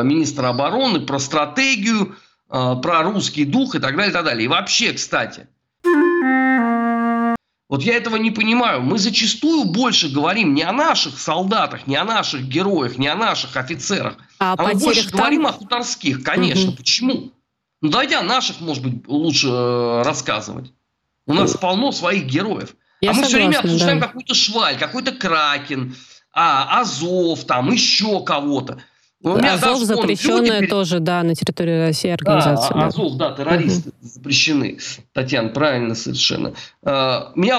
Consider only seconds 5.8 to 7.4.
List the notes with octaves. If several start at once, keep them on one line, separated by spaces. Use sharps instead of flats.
F4
D4
F4
C4
A#3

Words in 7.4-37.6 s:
вот я этого не понимаю. Мы зачастую больше говорим не о наших солдатах, не о наших героях, не о наших офицерах, а, а мы больше там? говорим о хуторских, конечно. Угу. Почему? Ну давайте о наших, может быть, лучше э, рассказывать. У нас полно своих героев. Я а мы согласна, все время обсуждаем да. какую-то шваль, какой-то кракен, а, Азов, там еще кого-то. Ну, Азов запрещенная люди... тоже, да, на территории России организация. Да, да. Азов, да, террористы угу. запрещены. Татьяна, правильно совершенно. А, меня